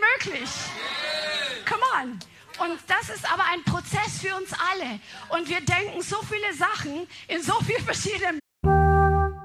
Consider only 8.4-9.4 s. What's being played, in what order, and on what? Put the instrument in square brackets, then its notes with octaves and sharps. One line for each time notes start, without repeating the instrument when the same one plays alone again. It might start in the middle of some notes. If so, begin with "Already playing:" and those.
[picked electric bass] D#2 [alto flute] G4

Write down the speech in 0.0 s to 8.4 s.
möglich. Come on. Und das ist aber ein Prozess für uns alle. Und wir denken so viele Sachen in so vielen verschiedenen